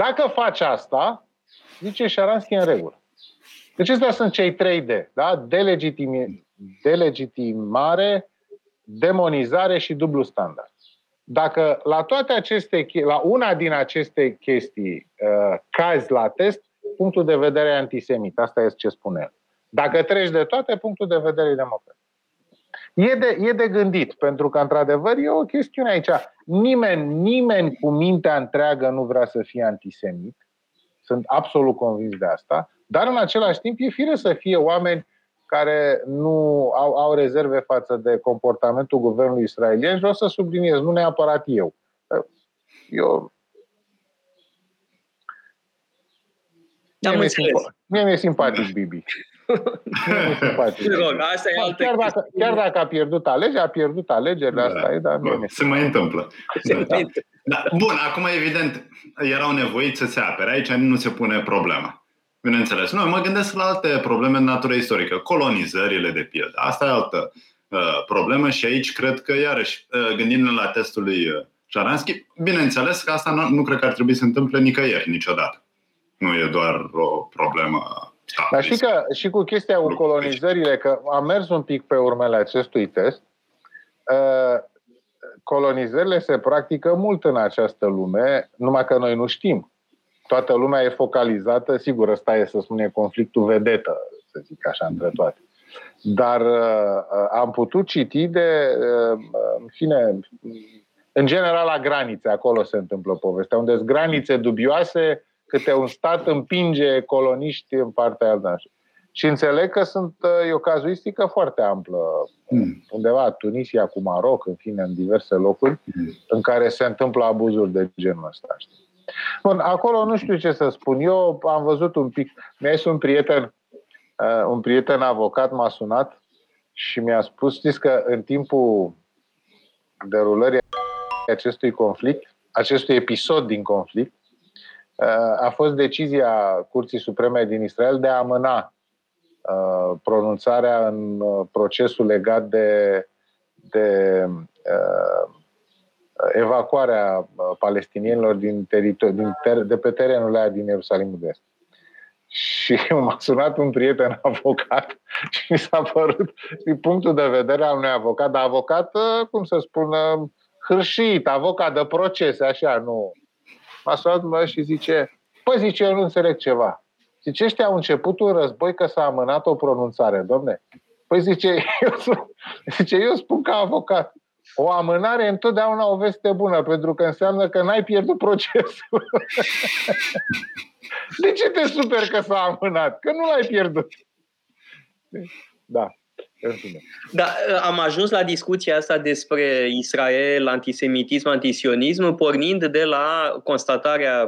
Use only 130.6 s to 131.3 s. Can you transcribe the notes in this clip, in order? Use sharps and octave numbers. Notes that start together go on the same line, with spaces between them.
B4 D5 F#5 D6
B5